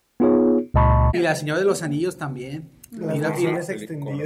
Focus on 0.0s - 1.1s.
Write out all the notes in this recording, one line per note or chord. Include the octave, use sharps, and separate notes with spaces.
B3 D#4 F4 G#4 C#5
C#2 A#2 D#5 A5 B5 C#6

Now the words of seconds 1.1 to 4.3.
Y la Señora de los Anillos también. La- versiones película.